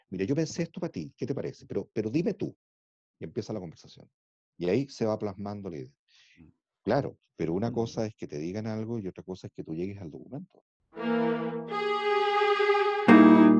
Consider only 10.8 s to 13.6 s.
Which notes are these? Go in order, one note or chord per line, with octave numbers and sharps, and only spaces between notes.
E3 A#3
G4 G#4
A#2 G3 A#3 D#4 E4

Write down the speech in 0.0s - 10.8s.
Mira, yo pensé esto para ti. ¿Qué te parece? Pero, pero dime tú. Y empieza la conversación. Y ahí se va plasmando la idea. Claro, pero una Mm. cosa es que te digan algo y otra cosa es que tú llegues al documento.